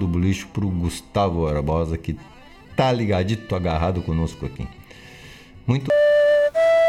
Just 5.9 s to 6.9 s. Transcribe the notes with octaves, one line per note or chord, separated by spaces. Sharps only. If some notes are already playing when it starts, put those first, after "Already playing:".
Already playing: D5
E5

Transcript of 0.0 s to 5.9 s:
do bolicho pro Gustavo Barbosa que tá ligadito agarrado conosco aqui. Muito